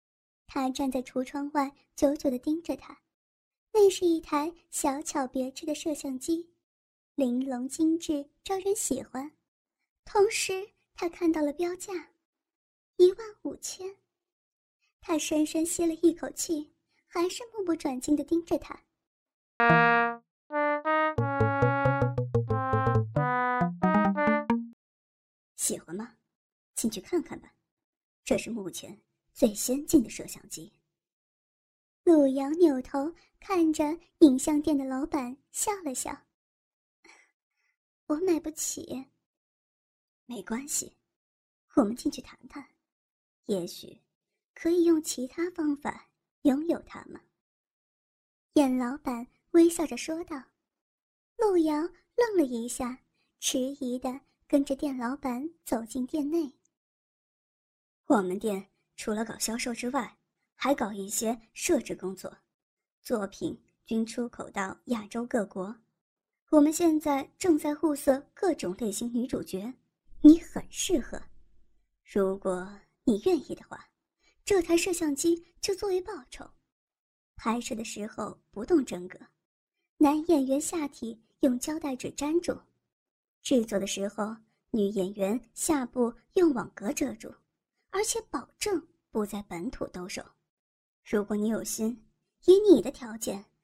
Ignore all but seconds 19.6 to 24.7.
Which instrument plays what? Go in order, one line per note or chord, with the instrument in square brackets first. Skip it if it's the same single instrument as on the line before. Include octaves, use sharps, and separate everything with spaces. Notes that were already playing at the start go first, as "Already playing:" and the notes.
Already playing: [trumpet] A#3
[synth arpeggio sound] E3
[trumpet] D4
D#4
[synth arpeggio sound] A#2 [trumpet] C#4
[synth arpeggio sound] A2
B2
C3
B2
B2
A#2
[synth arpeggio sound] A2 [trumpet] C4
[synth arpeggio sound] A2
A#2
A2
[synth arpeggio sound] D3 [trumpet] B3
[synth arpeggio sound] F3
[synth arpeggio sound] F#3 [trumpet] D#4
[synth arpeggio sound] G#3
G3
[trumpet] D4
[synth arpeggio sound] A3
A#3